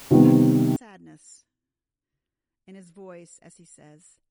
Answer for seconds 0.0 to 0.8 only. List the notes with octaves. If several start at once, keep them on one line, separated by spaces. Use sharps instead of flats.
C3 D#3 G3 B3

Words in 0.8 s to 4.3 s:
sadness in his voice as he says,